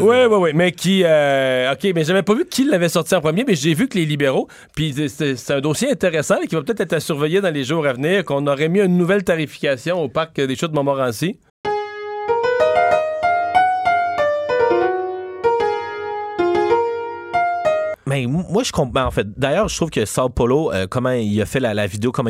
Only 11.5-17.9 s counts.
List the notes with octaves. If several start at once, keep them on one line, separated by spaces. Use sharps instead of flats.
G#4
A#4
B4
D#5
F5
D#5
F5
F#5
F5
D5
B4
A#4
F4
F#4
A#4
G#4
F4
G#4
A#4
F5
D#5